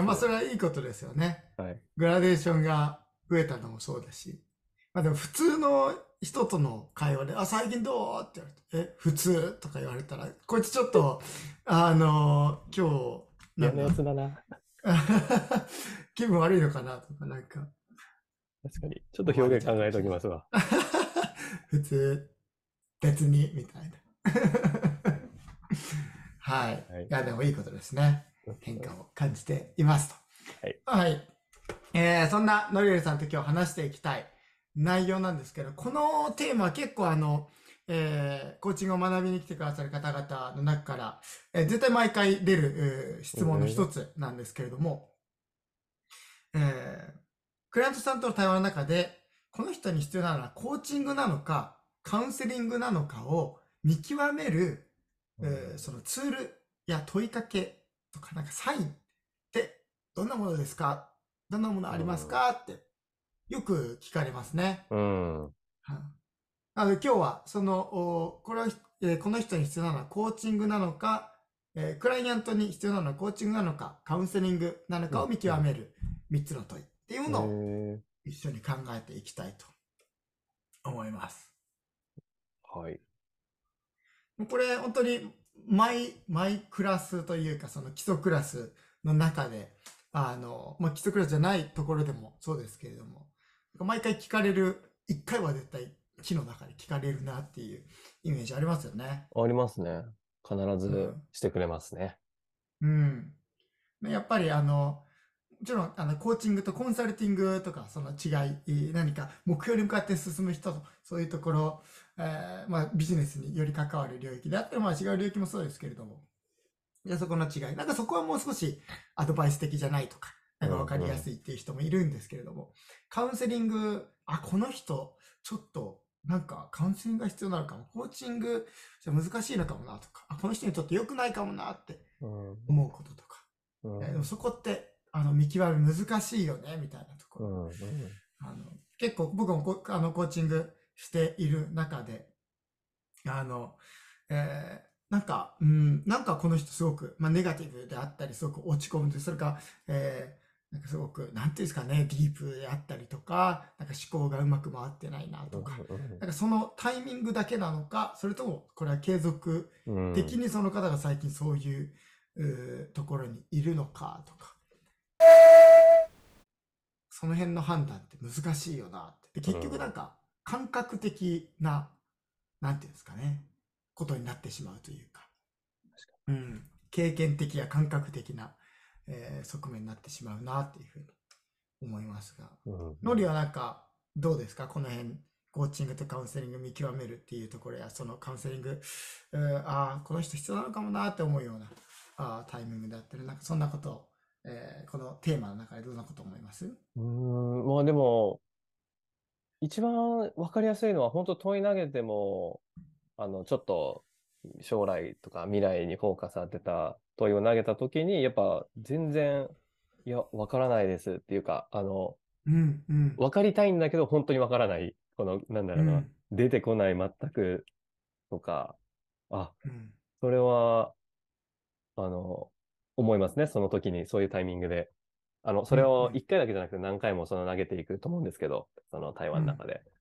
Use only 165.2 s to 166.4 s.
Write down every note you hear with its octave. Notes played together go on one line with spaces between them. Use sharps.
E5